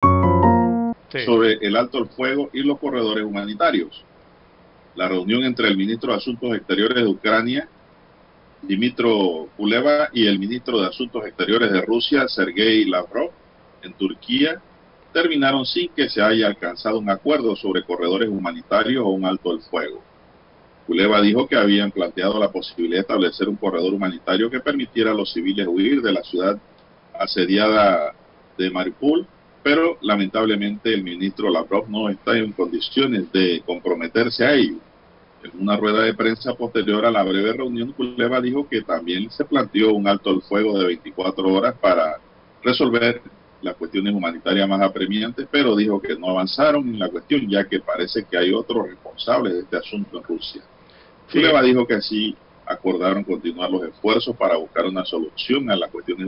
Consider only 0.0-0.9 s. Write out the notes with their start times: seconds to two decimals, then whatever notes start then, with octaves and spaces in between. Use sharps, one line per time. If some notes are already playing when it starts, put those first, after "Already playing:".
0.03 F#2 C#6
0.23 F3 B5
0.43 A#3 A#5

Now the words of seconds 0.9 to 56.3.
sobre el alto el fuego y los corredores humanitarios. La reunión entre el ministro de Asuntos Exteriores de Ucrania, Dimitro Kuleva, y el ministro de Asuntos Exteriores de Rusia, Sergei Lavrov, en Turquía, terminaron sin que se haya alcanzado un acuerdo sobre corredores humanitarios o un alto el fuego. Kuleva dijo que habían planteado la posibilidad de establecer un corredor humanitario que permitiera a los civiles huir de la ciudad asediada de Mariupol pero lamentablemente el ministro Lavrov no está en condiciones de comprometerse a ello. En una rueda de prensa posterior a la breve reunión, Kuleva dijo que también se planteó un alto al fuego de 24 horas para resolver las cuestiones humanitarias más apremiantes, pero dijo que no avanzaron en la cuestión, ya que parece que hay otros responsables de este asunto en Rusia. Kuleva dijo que así acordaron continuar los esfuerzos para buscar una solución a las cuestiones